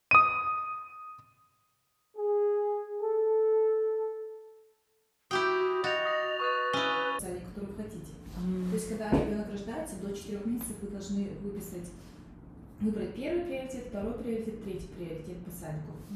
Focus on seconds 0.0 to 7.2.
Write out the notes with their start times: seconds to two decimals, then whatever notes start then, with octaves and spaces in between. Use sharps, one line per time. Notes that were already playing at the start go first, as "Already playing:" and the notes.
0.11 D#6 D#7
2.17 G#4
3.01 A4
5.31 E4 F#4 G4 G5 D#6 G6
5.84 F#4 D#5 A6 F7
6.05 D#6 A#6
6.40 B4 C#6 D#6 A6
6.73 C#4 E4 D#7 G7